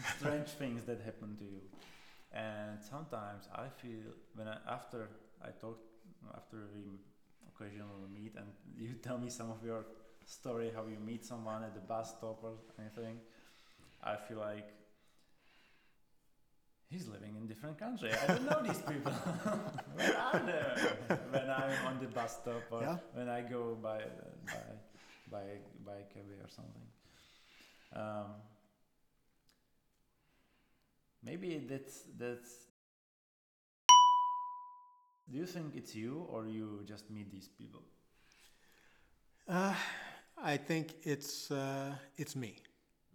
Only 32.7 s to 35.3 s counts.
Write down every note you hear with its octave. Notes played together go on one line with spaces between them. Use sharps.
B5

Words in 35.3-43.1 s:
Do you think it's you or you just meet these people? Uh, I think it's uh, it's me.